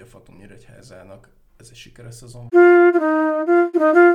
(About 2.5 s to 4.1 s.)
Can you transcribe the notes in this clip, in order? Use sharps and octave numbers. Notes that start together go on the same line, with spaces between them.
F4
F4
D#4
F4
F4
D#4
F4